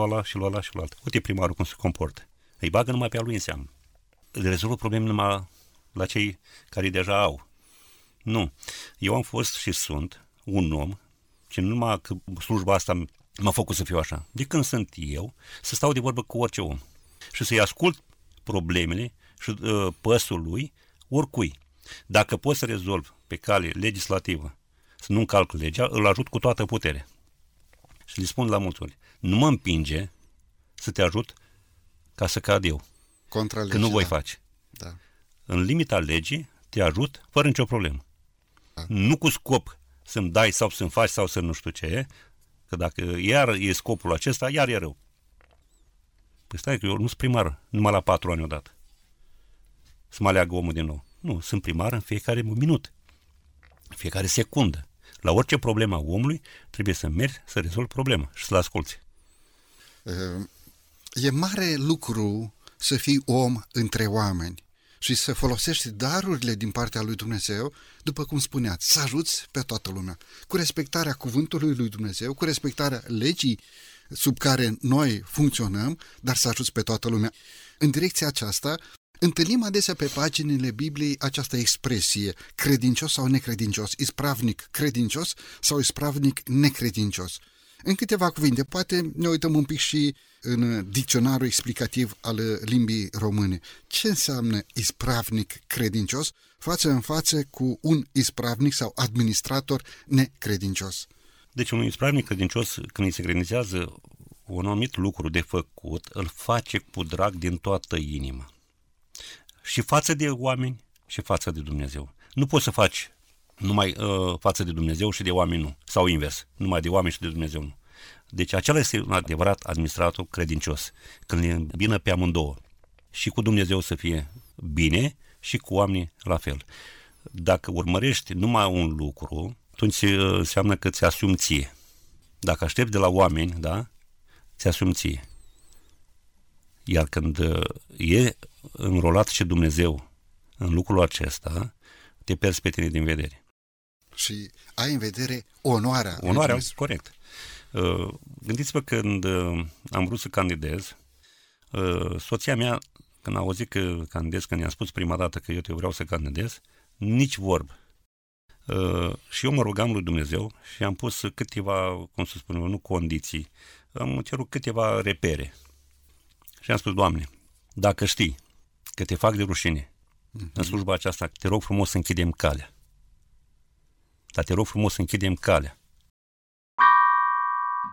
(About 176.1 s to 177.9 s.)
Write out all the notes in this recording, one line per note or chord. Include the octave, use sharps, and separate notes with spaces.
B5 C#6 D6 G6 A#6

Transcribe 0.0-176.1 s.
ăla, și lui ăla, și lui altă. Uite primarul cum se comportă. Îi bagă numai pe a lui în seamă. Rezolvă probleme numai la cei care deja au. Nu. Eu am fost și sunt un om și nu numai că slujba asta m-a făcut să fiu așa. De când sunt eu, să stau de vorbă cu orice om și să-i ascult problemele și uh, păsul lui oricui. Dacă pot să rezolv pe cale legislativă, să nu încalc legea, îl ajut cu toată puterea. Și le spun la mulți ori, nu mă împinge să te ajut ca să cad eu. Contra legii, că nu voi da. face. Da. În limita legii te ajut fără nicio problemă. Da. Nu cu scop să-mi dai sau să-mi faci sau să nu știu ce e, că dacă iar e scopul acesta, iar e rău. Păi stai că eu nu sunt primar numai la patru ani odată. Să mă aleagă omul din nou. Nu, sunt primar în fiecare minut, în fiecare secundă. La orice problemă a omului, trebuie să mergi să rezolvi problema și să-l asculți. E mare lucru să fii om între oameni și să folosești darurile din partea lui Dumnezeu, după cum spuneați, să ajuți pe toată lumea, cu respectarea cuvântului lui Dumnezeu, cu respectarea legii sub care noi funcționăm, dar să ajuți pe toată lumea. În direcția aceasta, Întâlnim adesea pe paginile Bibliei această expresie, credincios sau necredincios, ispravnic credincios sau ispravnic necredincios. În câteva cuvinte, poate ne uităm un pic și în dicționarul explicativ al limbii române. Ce înseamnă ispravnic credincios față în față cu un ispravnic sau administrator necredincios? Deci un ispravnic credincios, când îi se credințează un anumit lucru de făcut, îl face cu drag din toată inima și față de oameni și față de Dumnezeu. Nu poți să faci numai uh, față de Dumnezeu și de oameni nu, sau invers, numai de oameni și de Dumnezeu nu. Deci acela este un adevărat administrator credincios, când e bine pe amândouă. Și cu Dumnezeu să fie bine și cu oamenii la fel. Dacă urmărești numai un lucru, atunci uh, înseamnă că ți asumi ție. Dacă aștepți de la oameni, da, ți asumi ție. Iar când uh, e înrolat și Dumnezeu în lucrul acesta, te pierzi pe tine din vedere. Și ai în vedere onoarea. Onoarea, corect. Uh, gândiți-vă când uh, am vrut să candidez, soția mea, când a auzit că candidez, când i-am spus prima dată că eu te vreau să candidez, nici vorb. și eu mă rugam lui Dumnezeu și am pus câteva, cum să spun eu, nu condiții, am cerut câteva repere și am spus, Doamne, dacă știi că te fac de rușine mm-hmm. în slujba aceasta, te rog frumos să închidem calea. Dar te rog frumos să închidem calea.